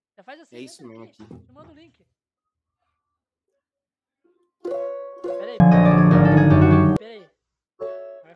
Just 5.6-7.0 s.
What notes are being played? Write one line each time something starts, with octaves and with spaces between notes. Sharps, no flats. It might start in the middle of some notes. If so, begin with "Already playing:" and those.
Already playing: D3 F3 F#3 G#5
A#1 D#5
D5
F#3
G#4
G#1 A#4
A4
D#3
G#4
F#2 G4
F#4
F#3 G4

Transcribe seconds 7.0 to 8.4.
peraí. Vai